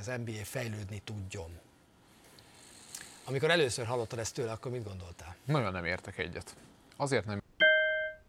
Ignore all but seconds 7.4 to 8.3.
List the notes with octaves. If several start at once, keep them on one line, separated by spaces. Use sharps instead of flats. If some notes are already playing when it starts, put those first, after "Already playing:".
D#5 G6 C7 G7